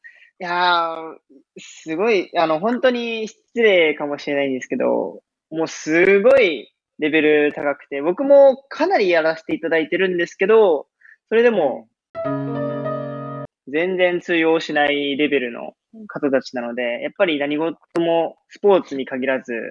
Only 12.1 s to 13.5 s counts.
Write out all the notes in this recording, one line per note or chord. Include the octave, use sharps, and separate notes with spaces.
E5
C#3 D#5
A#3
D5
C#3
D#5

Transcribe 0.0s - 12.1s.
いやー、すごい、あの、本当に失礼かもしれないんですけど、もうすごいレベル高くて、僕もかなりやらせていただいてるんですけど、それでも